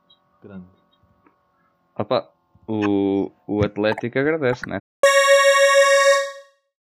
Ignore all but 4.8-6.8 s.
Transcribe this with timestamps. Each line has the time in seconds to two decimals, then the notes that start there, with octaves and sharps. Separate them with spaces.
5.03 C#5 A#6